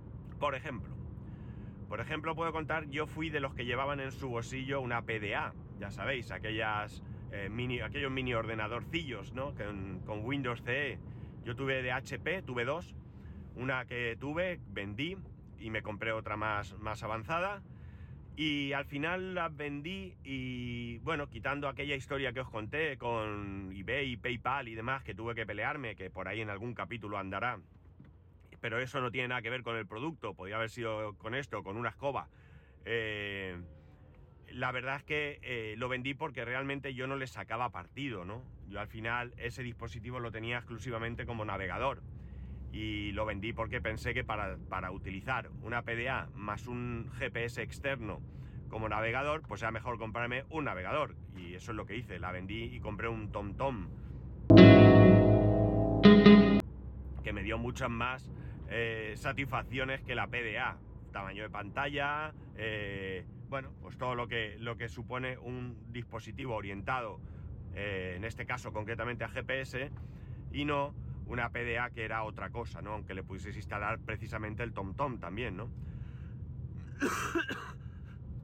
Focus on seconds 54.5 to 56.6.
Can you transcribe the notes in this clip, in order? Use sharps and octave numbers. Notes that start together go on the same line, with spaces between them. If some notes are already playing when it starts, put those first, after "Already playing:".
Already playing: A1 G#2 E3
F#3
G#3
G#3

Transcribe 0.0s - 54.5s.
Por ejemplo, por ejemplo puedo contar, yo fui de los que llevaban en su bolsillo una PDA, ya sabéis, aquellas eh, mini, aquellos mini ordenadorcillos, ¿no? Con, con, Windows CE. Yo tuve de HP, tuve dos, una que tuve, vendí y me compré otra más, más avanzada. Y al final las vendí y bueno, quitando aquella historia que os conté con eBay, PayPal y demás, que tuve que pelearme, que por ahí en algún capítulo andará, pero eso no tiene nada que ver con el producto, podría haber sido con esto, con una escoba. Eh, la verdad es que eh, lo vendí porque realmente yo no le sacaba partido, ¿no? Yo al final ese dispositivo lo tenía exclusivamente como navegador y lo vendí porque pensé que para, para utilizar una PDA más un GPS externo como navegador, pues era mejor comprarme un navegador. Y eso es lo que hice, la vendí y compré un TomTom,